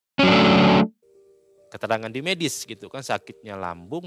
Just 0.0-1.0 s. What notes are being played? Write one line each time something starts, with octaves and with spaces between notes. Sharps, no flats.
F#3 A3 C#4 D4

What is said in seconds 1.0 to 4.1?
keterangan di medis gitu kan sakitnya lambung